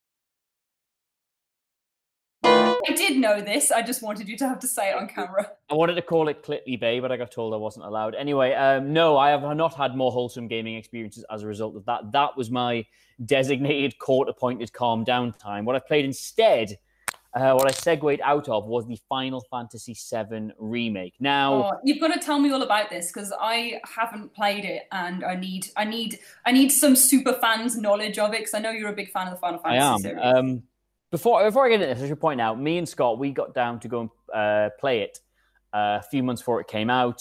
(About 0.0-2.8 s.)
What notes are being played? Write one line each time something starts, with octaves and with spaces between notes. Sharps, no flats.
D#3 E3 A3 F4 B4 D5 B5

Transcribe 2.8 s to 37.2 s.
I did know this. I just wanted you to have to say it on camera. I wanted to call it Clitley Bay, but I got told I wasn't allowed. Anyway, um, no, I have not had more wholesome gaming experiences as a result of that. That was my designated court-appointed calm down time. What I played instead uh, what I segued out of was the Final Fantasy VII remake. Now oh, you've got to tell me all about this because I haven't played it, and I need, I need, I need some super fans' knowledge of it because I know you're a big fan of the Final Fantasy I am. series. Um, before before I get into this, I should point out, me and Scott, we got down to go and uh, play it uh, a few months before it came out.